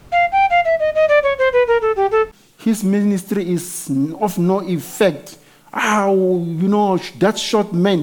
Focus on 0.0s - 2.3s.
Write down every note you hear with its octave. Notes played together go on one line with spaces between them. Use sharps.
F5
G5
F5
E5
D#5
D#5
D5
C#5
C5
B4
A#4
A4
G4
A4